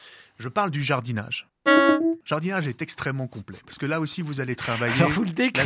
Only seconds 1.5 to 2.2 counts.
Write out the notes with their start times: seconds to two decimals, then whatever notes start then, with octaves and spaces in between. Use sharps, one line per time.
1.66 C#4 D#4
1.77 E4
1.89 D#4
2.01 E4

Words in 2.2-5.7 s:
Jardinage est extrêmement complet parce que là aussi vous allez travailler Alors vous le la